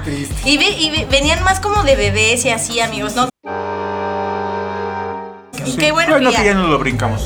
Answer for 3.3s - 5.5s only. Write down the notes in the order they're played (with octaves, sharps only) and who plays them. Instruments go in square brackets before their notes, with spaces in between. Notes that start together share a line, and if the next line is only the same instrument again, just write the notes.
[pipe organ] F#2 G5 [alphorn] G3 [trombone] D4 [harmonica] G#4 A#4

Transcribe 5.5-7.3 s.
Sí. Qué bueno, Bueno, que, que ya. ya nos lo brincamos.